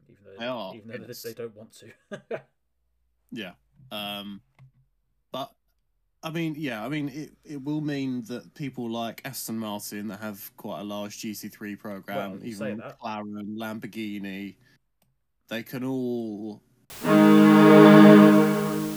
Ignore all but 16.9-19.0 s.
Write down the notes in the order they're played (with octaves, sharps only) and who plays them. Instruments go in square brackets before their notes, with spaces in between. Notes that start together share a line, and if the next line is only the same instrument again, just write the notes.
[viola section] D#3 G#3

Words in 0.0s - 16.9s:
even though They are, even though they- they don't want to. yeah, um, but. I mean, yeah, I mean, it, it will mean that people like Aston Martin that have quite a large GT3 program, Well, even that. McLaren, Lamborghini, they can all